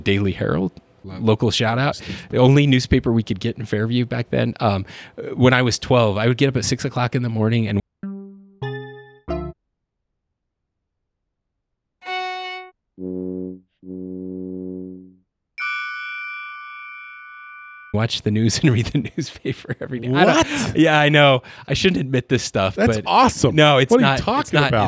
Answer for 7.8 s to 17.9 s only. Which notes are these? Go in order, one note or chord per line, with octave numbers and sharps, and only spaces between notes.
G3
C3 G#4 A6
C#2 D3 F3 F4 E5
F#4 F#5
F#2
F#2
D6 E6 F#6 C#7 D7